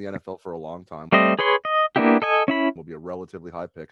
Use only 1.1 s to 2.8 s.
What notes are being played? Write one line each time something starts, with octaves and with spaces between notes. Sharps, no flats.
G3 A3 C4 C5 D#5
G#4 B4 C#5 C6
D#5
A#3 B3 D4 E4 G4
A4 D#5 G#5
C#4 E4 B5